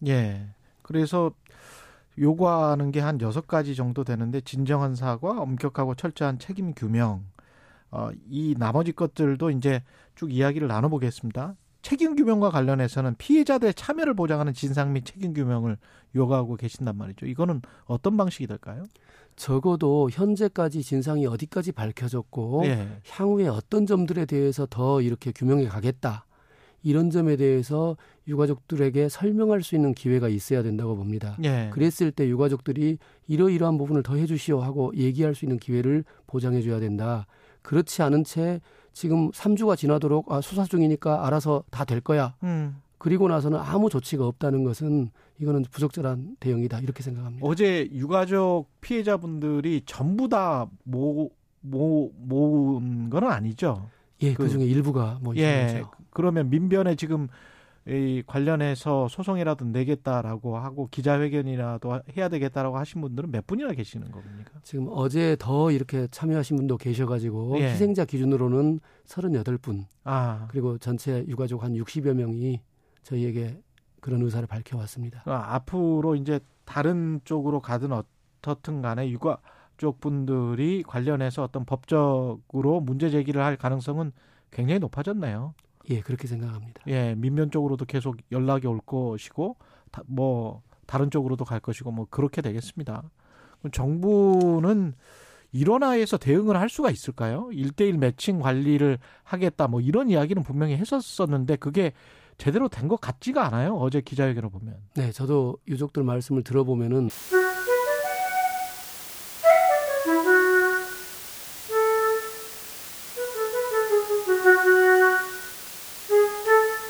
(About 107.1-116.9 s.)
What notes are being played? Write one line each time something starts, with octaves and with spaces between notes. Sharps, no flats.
F#4
B4
D5
F#5
E5
F#5
D5
C#5
E4
F#4
A4
B4
A4
B4
A4
G#4
G#4
F#4
F#4
F#4
G#4
A4